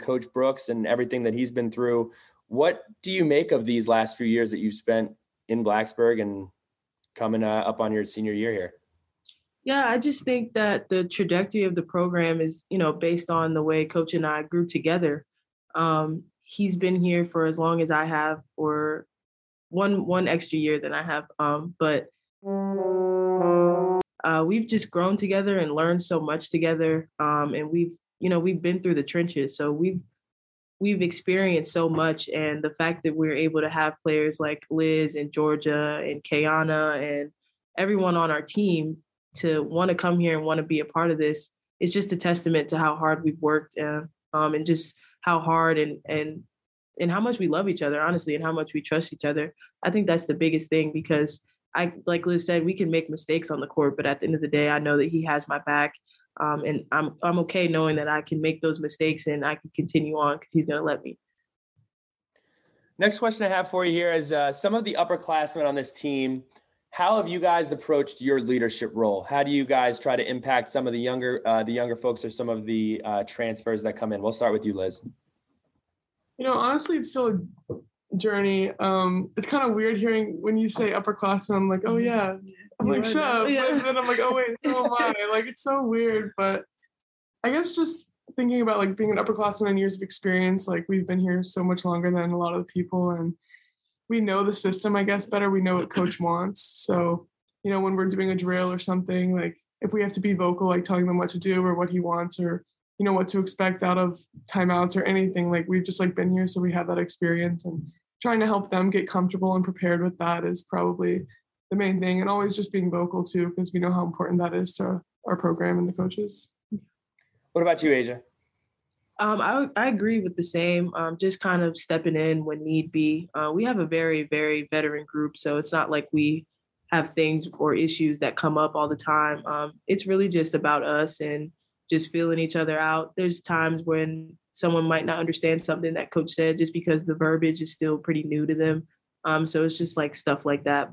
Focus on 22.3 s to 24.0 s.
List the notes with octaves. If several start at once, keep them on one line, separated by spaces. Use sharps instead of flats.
G3
F#3
F3
F#3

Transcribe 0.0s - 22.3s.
Coach Brooks and everything that he's been through? What do you make of these last few years that you've spent in Blacksburg and coming uh, up on your senior year here? Yeah, I just think that the trajectory of the program is, you know, based on the way Coach and I grew together. Um, he's been here for as long as I have, or one one extra year than I have. Um, but